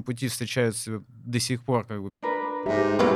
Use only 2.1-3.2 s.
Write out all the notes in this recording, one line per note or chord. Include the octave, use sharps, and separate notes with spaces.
D4 A#4 B4
G#2 G4 A#4 E5
A#4
F#3 B3 C#4 E4 F4 G4 A4 B4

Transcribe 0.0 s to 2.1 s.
пути встречаются до сих пор как бы